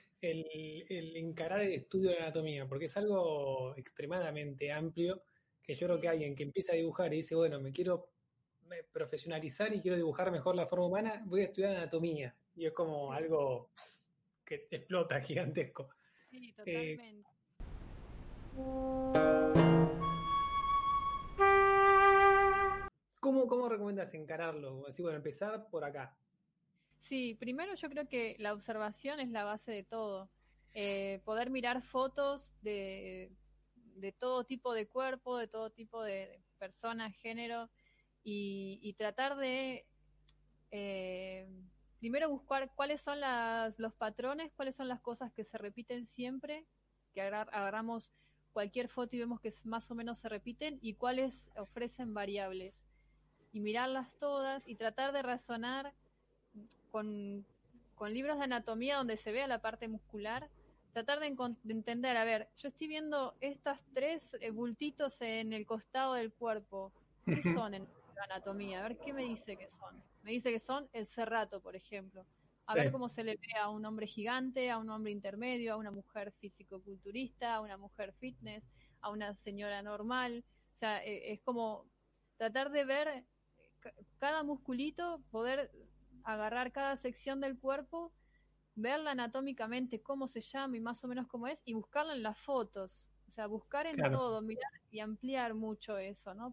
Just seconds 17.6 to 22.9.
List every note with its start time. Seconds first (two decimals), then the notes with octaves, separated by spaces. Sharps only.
18.55 C4
19.15 D#3
19.55 C#2 F#2 E3 A#3
20.00 C#6
21.38 G4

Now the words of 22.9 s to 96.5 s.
¿cómo, ¿Cómo recomiendas encararlo? Así, bueno, empezar por acá. Sí, primero yo creo que la observación es la base de todo. Eh, poder mirar fotos de, de, todo tipo de cuerpo, de todo tipo de, personas, género, y, tratar de eh, primero buscar cuáles son las, los patrones, cuáles son las cosas que se repiten siempre, que agarramos cualquier foto y vemos que más o menos se repiten, y cuáles ofrecen variables. Y mirarlas todas y tratar de razonar con, libros de anatomía donde se vea la parte muscular, tratar de, entender, a ver, yo estoy viendo estas tres eh, bultitos en el costado del cuerpo, ¿qué son en anatomía? A ver qué me dice que son me dice que son el cerrato, por ejemplo. A ver cómo se le ve a un hombre gigante, a un hombre intermedio, a una mujer físico-culturista, a una mujer fitness, a una señora normal. O sea, e, es como tratar de ver cada musculito, poder agarrar cada sección del cuerpo verla anatómicamente, cómo se llama y más o menos cómo es, y buscarla en las fotos. O sea, buscar en todo, mirar y ampliar mucho eso, ¿no?